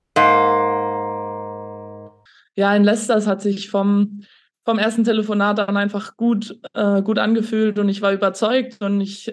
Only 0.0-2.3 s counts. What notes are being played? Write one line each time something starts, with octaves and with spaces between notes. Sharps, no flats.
G#2 A#3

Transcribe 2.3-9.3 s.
ja, in Leicester, es hat sich vom vom ersten Telefonat dann einfach gut, äh, gut angefühlt und ich war überzeugt und ich